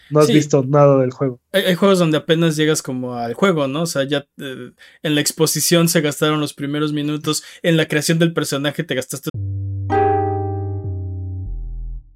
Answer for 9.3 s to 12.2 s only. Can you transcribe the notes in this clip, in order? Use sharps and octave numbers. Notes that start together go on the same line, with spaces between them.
G2
D#4 G4 G#4
F#2
E1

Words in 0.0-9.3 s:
No has Sí. visto nada del juego. Hay, hay juegos donde apenas llegas como al juego, ¿no? O sea, ya eh, en la exposición se gastaron los primeros minutos, en la creación del personaje te gastaste